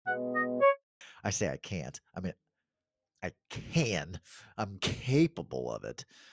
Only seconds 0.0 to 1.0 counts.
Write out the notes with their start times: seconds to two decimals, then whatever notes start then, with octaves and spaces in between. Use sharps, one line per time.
0.05 B2 G#3 B3 F#5
0.33 D#5
0.61 C#5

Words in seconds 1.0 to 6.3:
I say I can't. I mean, I can. I'm capable of it,